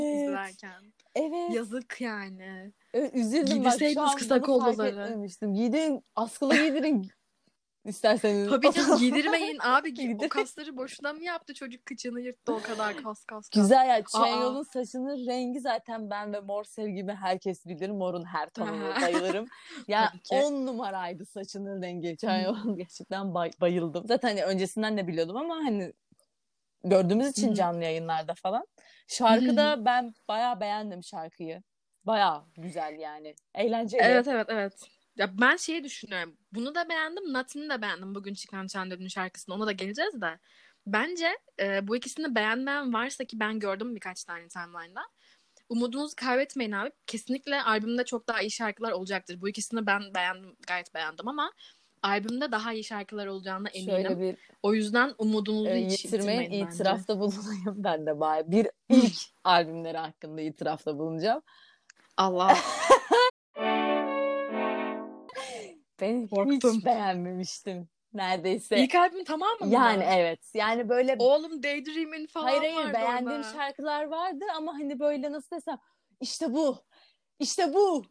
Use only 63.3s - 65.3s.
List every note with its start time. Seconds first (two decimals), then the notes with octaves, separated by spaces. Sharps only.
63.59 A3 D4 F#4 D5
64.05 C#5
64.50 A3 C4 D#4 F#4